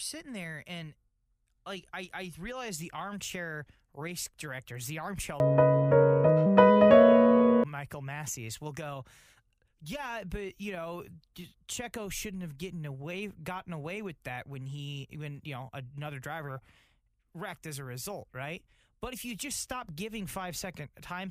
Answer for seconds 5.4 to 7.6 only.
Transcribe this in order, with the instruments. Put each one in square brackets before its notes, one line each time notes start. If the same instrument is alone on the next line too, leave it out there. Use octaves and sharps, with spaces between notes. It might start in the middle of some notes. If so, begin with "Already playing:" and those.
Already playing: [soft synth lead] C#3 [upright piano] B4 D#5
[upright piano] B4 D#5
A#4 C#5
[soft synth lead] D#3 [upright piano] B4 D#5
[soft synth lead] G3
[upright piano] B4 D#5
[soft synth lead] G#3
[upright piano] D#5
[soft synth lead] A#3 [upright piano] C#5 E5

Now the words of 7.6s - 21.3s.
Michael Masis will go. Yeah, but you know, Checo shouldn't have gotten away gotten away with that when he when you know another driver wrecked as a result, right? But if you just stop giving five second time